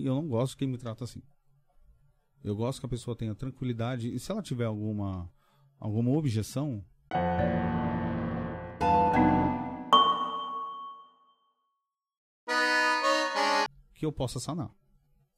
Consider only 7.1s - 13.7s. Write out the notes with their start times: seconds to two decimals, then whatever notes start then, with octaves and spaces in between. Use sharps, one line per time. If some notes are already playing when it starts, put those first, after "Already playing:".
7.11 F2 F#5
7.38 G1 A#2 E3 C#5 D5
8.81 E2 G2 B4 F5 G#5 A5
9.13 F1 G#2 D#3 F#3 B3 C4 D4 D#4
9.93 C#6
12.49 B3 D#4 B4
13.03 D#4 C#5
13.35 G#3 C#4 D4